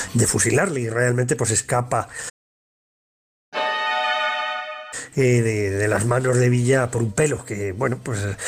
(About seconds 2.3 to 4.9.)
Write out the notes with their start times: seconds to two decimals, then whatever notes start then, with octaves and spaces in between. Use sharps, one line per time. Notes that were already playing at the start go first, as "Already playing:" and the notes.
3.54 D#5 F#5 A5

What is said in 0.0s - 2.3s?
fusilarle y realmente pues escapa